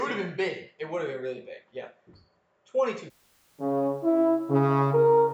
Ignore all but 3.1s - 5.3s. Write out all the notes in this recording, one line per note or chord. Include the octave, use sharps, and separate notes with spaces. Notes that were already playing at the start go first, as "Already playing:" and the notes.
C#3
E4
C#3
A#4